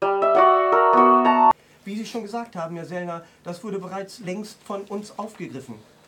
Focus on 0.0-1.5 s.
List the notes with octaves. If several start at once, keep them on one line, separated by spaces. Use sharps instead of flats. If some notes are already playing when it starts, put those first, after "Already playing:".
G3
E5
F#4 D5 F#5
A#4 E6
B3 F#4
A5 A#5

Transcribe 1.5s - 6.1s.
Wie Sie schon gesagt haben, Herr Sellner, das wurde bereits längst von uns aufgegriffen.